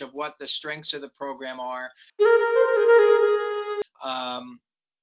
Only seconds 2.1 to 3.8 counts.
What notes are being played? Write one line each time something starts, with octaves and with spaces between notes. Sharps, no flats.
G#4
A#4
A#4
C5
A#4
G#4
A#4
G#4
G#4